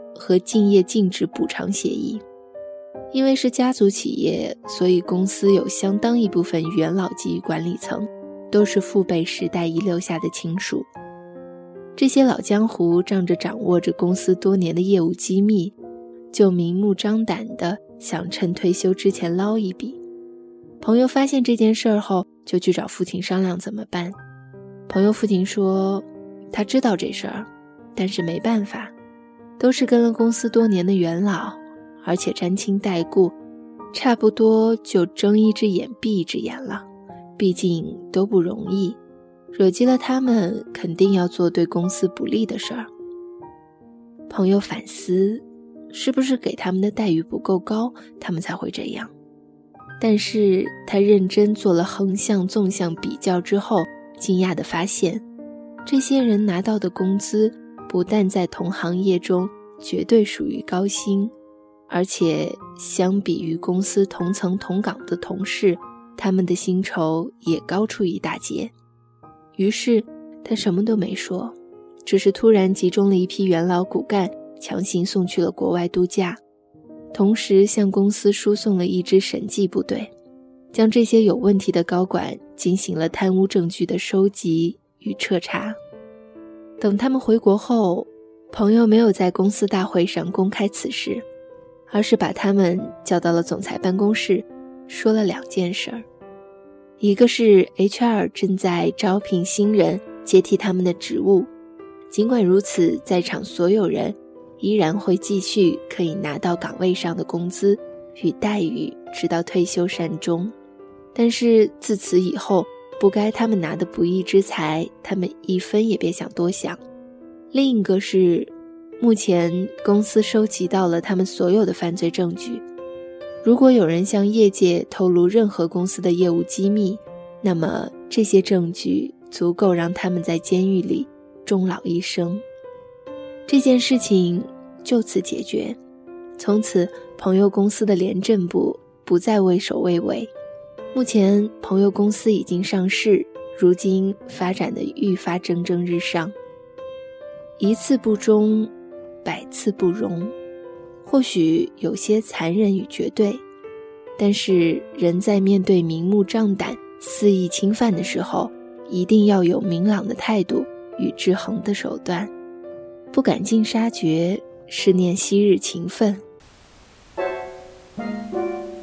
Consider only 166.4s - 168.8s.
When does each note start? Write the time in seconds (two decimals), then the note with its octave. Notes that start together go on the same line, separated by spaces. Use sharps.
167.18 F#4 C5 C#5 E5 A5
167.97 G#3 A#3 D#5 F5
168.32 F4 F#4 D5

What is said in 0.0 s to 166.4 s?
和竞业禁止补偿协议。因为是家族企业，所以公司有相当一部分元老级管理层都是父辈时代遗留下的亲属。这些老江湖仗着掌握着公司多年的业务机密，就明目张胆的想趁退休之前捞一笔。朋友发现这件事儿后，就去找父亲商量怎么办。朋友父亲说，他知道这事儿，但是没办法，都是跟了公司多年的元老。而且沾亲带故，差不多就睁一只眼闭一只眼了。毕竟都不容易，惹急了他们，肯定要做对公司不利的事儿。朋友反思，是不是给他们的待遇不够高，他们才会这样？但是他认真做了横向、纵向比较之后，惊讶地发现，这些人拿到的工资，不但在同行业中绝对属于高薪。而且，相比于公司同层同岗的同事，他们的薪酬也高出一大截。于是，他什么都没说，只是突然集中了一批元老骨干，强行送去了国外度假，同时向公司输送了一支审计部队，将这些有问题的高管进行了贪污证据的收集与彻查。等他们回国后，朋友没有在公司大会上公开此事。而是把他们叫到了总裁办公室，说了两件事儿，一个是 HR 正在招聘新人接替他们的职务，尽管如此，在场所有人依然会继续可以拿到岗位上的工资与待遇，直到退休善终。但是自此以后，不该他们拿的不义之财，他们一分也别想多想。另一个是。目前公司收集到了他们所有的犯罪证据。如果有人向业界透露任何公司的业务机密，那么这些证据足够让他们在监狱里终老一生。这件事情就此解决。从此，朋友公司的廉政部不再畏首畏尾。目前，朋友公司已经上市，如今发展的愈发蒸蒸日上。一次不忠。百次不容，或许有些残忍与绝对，但是人在面对明目张胆肆意侵犯的时候，一定要有明朗的态度与制衡的手段。不赶尽杀绝是念昔日情分，